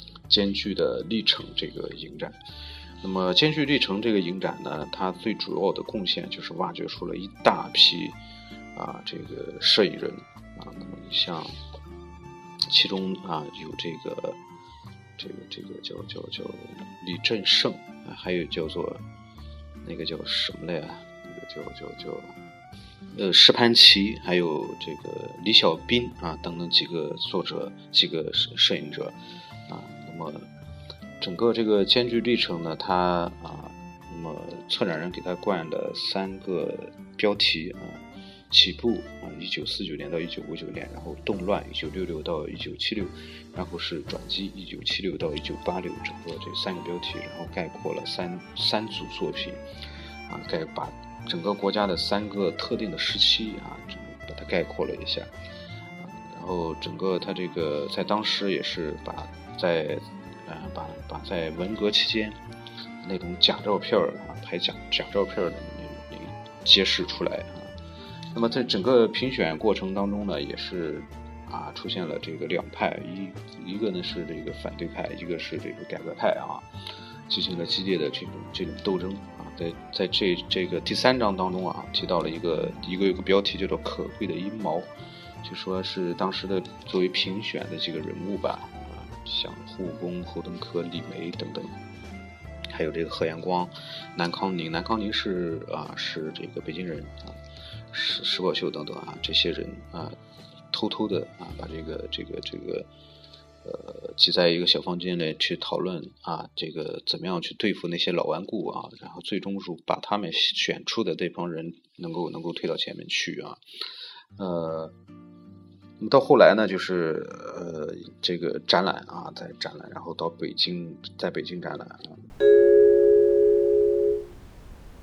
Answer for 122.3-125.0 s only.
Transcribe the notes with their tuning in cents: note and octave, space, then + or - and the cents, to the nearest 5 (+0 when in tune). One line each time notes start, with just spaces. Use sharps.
F4 +20 G#4 +0 C#5 +0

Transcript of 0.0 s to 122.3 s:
艰巨的历程这个影展。那么艰巨历程这个影展呢，它最主要的贡献就是挖掘出了一大批啊这个摄影人啊，那么你像其中啊有这个。这个这个叫叫叫李振胜还有叫做那个叫什么来啊？那个叫叫叫呃石盘奇，还有这个李小斌啊等等几个作者、几个摄摄影者啊。那么整个这个艰巨历程呢，他啊，那么策展人给他冠了三个标题啊。起步啊，一九四九年到一九五九年，然后动乱一九六六到一九七六，然后是转机一九七六到一九八六，整个这三个标题，然后概括了三三组作品，啊，概把整个国家的三个特定的时期啊，整个把它概括了一下，啊，然后整个它这个在当时也是把在，呃，把把在文革期间那种假照片啊，拍假假照片的那种揭示出来。那么在整个评选过程当中呢，也是啊出现了这个两派，一一个呢是这个反对派，一个是这个改革派啊，进行了激烈的这种这种斗争啊。在在这这个第三章当中啊，提到了一个一个有个标题叫做“可贵的阴谋”，就说是当时的作为评选的几个人物吧啊，像护工、侯登科、李梅等等，还有这个贺延光、南康宁，南康宁是啊是这个北京人啊。石石宝秀等等啊，这些人啊，偷偷的啊把这个这个这个呃挤在一个小房间里去讨论啊这个怎么样去对付那些老顽固啊，然后最终是把他们选出的这帮人能够能够推到前面去啊，呃。到后来呢，就是呃，这个展览啊，在展览，然后到北京，在北京展览，